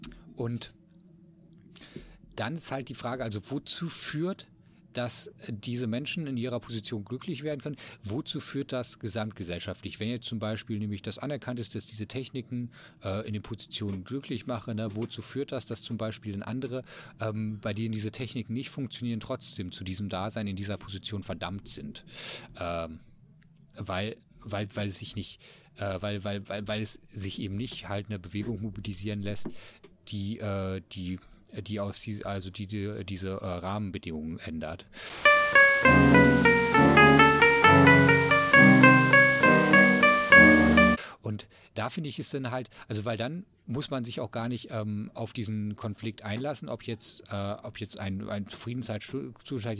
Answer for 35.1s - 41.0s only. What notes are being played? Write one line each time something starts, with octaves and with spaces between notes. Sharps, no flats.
D5
C#5
D#2 C#3 F#3 B3 D#4 C5
B4
A#4
D#2 D3 F3 A3 C#4 A4
G#4
A4
A#4
F#2 C#3 E3 A4
B4
A#4
D5
C3 D#3 G3 C4 C#5
C5
C#5
D#3 G3 B3 D#4 C5
C#5
D5
D#2 D3 F#3 A#3 D#4 C#5
D5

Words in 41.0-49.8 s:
Und da finde ich es dann halt, also weil dann muss man sich auch gar nicht ähm, auf diesen Konflikt einlassen, ob jetzt, äh, ob jetzt ein, ein Zufriedenheitszustand